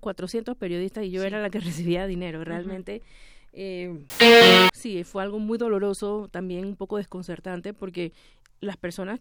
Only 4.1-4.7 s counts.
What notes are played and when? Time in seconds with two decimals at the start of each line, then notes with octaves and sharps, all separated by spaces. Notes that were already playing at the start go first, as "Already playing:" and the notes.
4.21 A#3
4.41 F#3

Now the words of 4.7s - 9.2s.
sí, fue algo muy doloroso, también un poco desconcertante, porque las personas